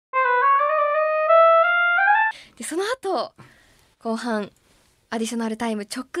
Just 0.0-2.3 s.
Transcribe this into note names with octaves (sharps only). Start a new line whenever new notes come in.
C5
B4
C#5
D5
D#5
D5
D#5
E5
F5
G5
G#5
A5